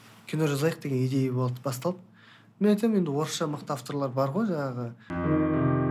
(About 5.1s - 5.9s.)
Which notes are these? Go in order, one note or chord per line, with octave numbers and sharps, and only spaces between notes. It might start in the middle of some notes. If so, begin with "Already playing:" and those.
Already playing: F2
D#3
C3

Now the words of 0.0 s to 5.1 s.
кино жазайық деген идея болды басталды. Мен айтамын енді орысша мықты авторлар бар ғой жаңағы